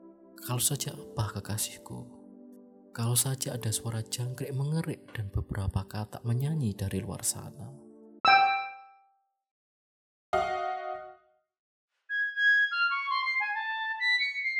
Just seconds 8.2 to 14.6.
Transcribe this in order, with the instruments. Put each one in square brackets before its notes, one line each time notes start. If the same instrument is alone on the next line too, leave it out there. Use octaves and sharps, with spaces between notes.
[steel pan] G5 E6
[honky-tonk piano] F#4 D#5 F5
[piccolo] G#6
G#6
F6
C#6
C6
C7
G#5
A5
B6
C#7
C7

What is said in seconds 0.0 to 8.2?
kalau saja apa kekasihku? Kalau saja ada suara jangkrik mengerik dan beberapa kata menyanyi dari luar sana.